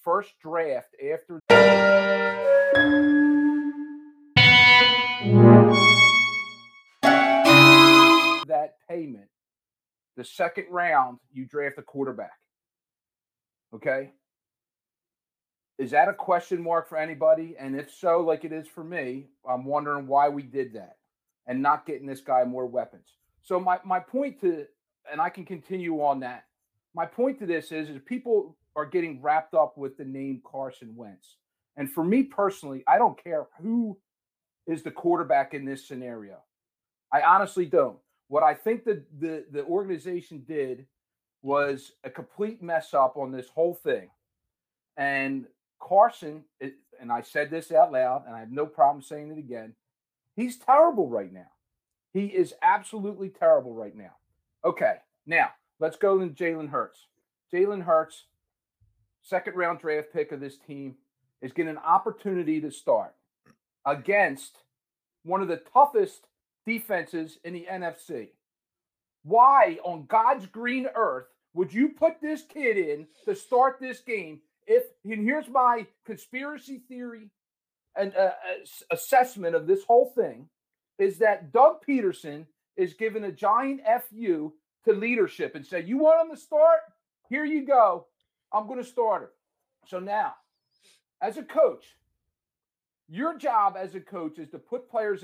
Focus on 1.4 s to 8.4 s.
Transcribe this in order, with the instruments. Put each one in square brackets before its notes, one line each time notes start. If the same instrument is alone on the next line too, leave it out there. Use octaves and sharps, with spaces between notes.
[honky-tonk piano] G3 A#4 F7 [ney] D5
[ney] C#5
[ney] D4 [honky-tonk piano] G#6
[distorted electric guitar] B3
[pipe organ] A#2 G3 G#3
C#6
[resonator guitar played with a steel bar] C#4 E5 F#5 [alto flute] G5
[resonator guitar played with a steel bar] C#3 D4 [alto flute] E4 [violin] C6 D#6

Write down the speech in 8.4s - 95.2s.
that payment, the second round, you draft a quarterback. Okay. Is that a question mark for anybody? And if so, like it is for me, I'm wondering why we did that and not getting this guy more weapons. So my, my point to, and I can continue on that. My point to this is, is people are getting wrapped up with the name Carson Wentz. And for me personally, I don't care who is the quarterback in this scenario. I honestly don't. What I think the the, the organization did was a complete mess up on this whole thing. And Carson, and I said this out loud, and I have no problem saying it again. He's terrible right now. He is absolutely terrible right now. Okay, now let's go to Jalen Hurts. Jalen Hurts second round draft pick of this team, is getting an opportunity to start against one of the toughest defenses in the NFC. Why on God's green earth would you put this kid in to start this game? If and here's my conspiracy theory and uh, assessment of this whole thing is that Doug Pederson is giving a giant fu to leadership and say, "You want him to start? Here you go. I'm going to start her. So now, as a coach, your job as a coach is to put players